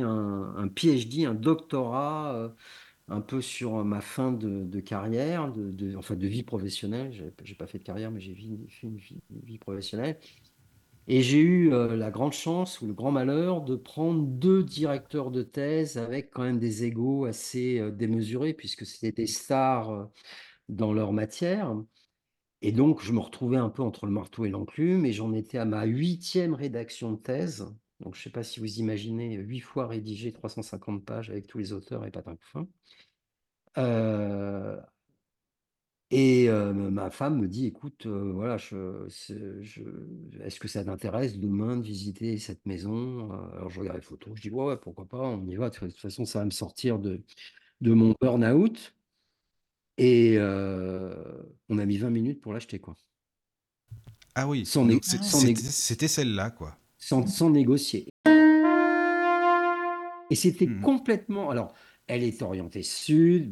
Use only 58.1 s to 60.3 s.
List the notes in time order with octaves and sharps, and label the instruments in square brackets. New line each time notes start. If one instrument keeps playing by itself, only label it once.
[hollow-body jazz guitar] D#4
[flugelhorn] F4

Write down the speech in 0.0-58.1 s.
un, PhD, un doctorat, euh, un peu sur ma fin de, carrière, enfin de vie professionnelle. J'ai, j'ai pas fait de carrière, mais j'ai fait une vie, professionnelle. Et j'ai eu euh, la grande chance ou le grand malheur de prendre deux directeurs de thèse avec quand même des égos assez démesurés, puisque c'était des stars dans leur matière. Et donc, je me retrouvais un peu entre le marteau et l'enclume, et j'en étais à ma huitième rédaction de thèse. Donc, je ne sais pas si vous imaginez, huit fois rédigé 350 pages avec tous les auteurs et pas d'un couffin. Euh, et euh, ma femme me dit, écoute, euh, voilà, est-ce que ça t'intéresse demain de visiter cette maison? Euh, Alors, je regarde les photos, je dis, ouais, ouais, pourquoi pas, on y va. De toute façon, ça va me sortir de, de mon burn-out. Et euh, on a mis 20 minutes pour l'acheter, quoi. Ah oui, c'était celle-là quoi. sans, sans négocier.